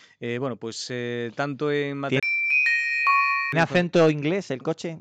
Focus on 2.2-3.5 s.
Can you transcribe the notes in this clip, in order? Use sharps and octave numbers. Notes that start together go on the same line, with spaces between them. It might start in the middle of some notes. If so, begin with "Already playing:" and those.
D7
D#7
A#6
C#6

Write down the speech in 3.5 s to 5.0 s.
¿Tiene acento inglés el coche?